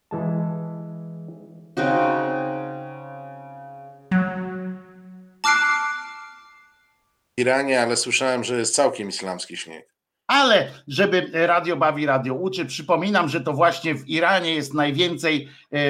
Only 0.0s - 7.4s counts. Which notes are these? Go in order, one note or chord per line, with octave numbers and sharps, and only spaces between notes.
E3 G#3 A5
C#3 C4 D#4 F#4
F#3
A5 D6 F6 F#6 C7 D7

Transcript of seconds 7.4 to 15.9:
Iranie, ale słyszałem, że jest całkiem islamski śnieg. Ale żeby radio bawi, radio uczy, przypominam, że to właśnie w Iranie jest najwięcej